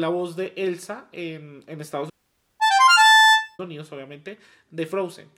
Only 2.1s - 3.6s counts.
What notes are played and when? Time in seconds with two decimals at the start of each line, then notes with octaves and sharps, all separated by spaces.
2.61 A5
2.70 G5
2.79 C6
2.88 F6
2.97 A5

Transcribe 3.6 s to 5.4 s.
Unidos, obviamente, de Frozen,